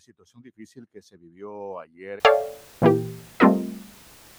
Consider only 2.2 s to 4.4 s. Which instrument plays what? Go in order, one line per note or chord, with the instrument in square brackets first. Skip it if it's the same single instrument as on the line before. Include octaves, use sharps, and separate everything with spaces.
[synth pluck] A4 C#5 D5 E5 F5 G5
A#2 E3 A#3 G4
G3 A3 C4 F4 A#4 D#5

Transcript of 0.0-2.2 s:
situación difícil que se vivió ayer